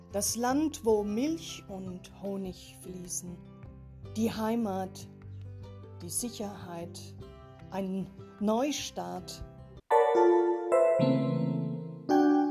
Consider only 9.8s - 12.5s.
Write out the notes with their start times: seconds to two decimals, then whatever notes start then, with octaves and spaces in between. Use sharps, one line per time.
9.91 A#4 C#5 D5 F#5 A5 B5
10.15 F4 A4 A5
10.72 B4 C5 E5
10.99 C#3 E3 A3 A#3 C4
12.09 D4 F#4 G5 G#5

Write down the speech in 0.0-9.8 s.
das Land, wo Milch und Honig fließen, die Heimat, die Sicherheit, ein Neustart,